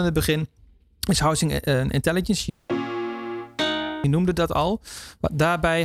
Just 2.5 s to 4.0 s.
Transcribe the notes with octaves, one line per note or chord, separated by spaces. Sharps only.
A#2 C#4
D2 D#4 F#5